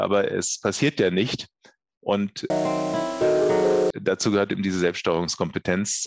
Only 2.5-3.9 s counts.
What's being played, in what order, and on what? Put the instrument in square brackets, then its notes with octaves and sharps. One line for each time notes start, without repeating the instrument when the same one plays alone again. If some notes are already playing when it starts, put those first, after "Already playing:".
Already playing: [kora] D#3 F#3 [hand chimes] C#5 E5
[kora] C4
E4
[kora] D#3 [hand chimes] F#4 A4
[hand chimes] G#4
[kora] F#3 [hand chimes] F#4 A4
[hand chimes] G#4 C5